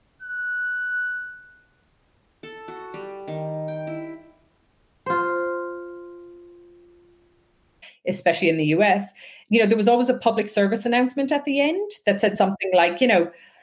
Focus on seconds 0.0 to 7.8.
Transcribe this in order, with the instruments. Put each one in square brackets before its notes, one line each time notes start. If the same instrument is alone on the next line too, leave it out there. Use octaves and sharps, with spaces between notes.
[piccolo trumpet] F#6
[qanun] A4
F#4
G3
D#3
G5
E4
[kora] F4 C5